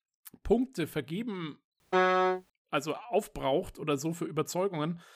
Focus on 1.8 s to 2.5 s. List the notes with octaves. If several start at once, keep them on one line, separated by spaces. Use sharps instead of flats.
F#3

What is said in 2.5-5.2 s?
also aufbraucht oder so für Überzeugungen,